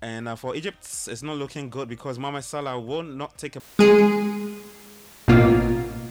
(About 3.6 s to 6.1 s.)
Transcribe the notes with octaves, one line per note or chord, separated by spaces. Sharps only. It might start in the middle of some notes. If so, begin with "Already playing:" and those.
G#3 G#4
A1 B2 A#3 F4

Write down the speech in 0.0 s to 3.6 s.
And uh, for Egypt, it's not looking good because Mohamed Salah will not take a